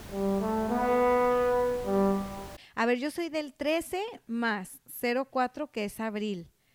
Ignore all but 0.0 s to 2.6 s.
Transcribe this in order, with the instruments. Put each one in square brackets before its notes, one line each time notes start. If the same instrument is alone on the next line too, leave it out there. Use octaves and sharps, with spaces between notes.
[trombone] G3
A3
B3
G3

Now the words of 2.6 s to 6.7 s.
A ver, yo soy del 13 más 04, que es abril,